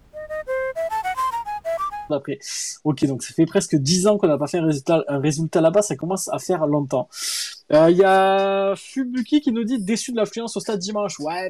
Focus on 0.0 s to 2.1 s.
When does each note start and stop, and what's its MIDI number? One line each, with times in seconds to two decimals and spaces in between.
0.14 0.28 75
0.29 0.41 75
0.47 0.71 72
0.76 0.87 76
0.90 1.01 81
1.04 1.15 78
1.16 1.30 84
1.32 1.42 82
1.45 1.58 80
1.65 1.76 76
1.79 1.89 86
1.91 2.01 80